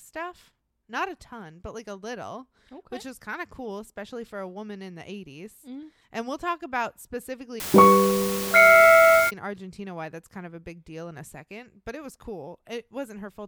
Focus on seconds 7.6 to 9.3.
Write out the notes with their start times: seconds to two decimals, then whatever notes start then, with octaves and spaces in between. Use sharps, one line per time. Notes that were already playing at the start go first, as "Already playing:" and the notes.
7.74 G3 B4 C#6
8.54 E5 F6 C7 C#7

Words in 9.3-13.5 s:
in Argentina why that's kind of a big deal in a second. But it was cool. It wasn't her full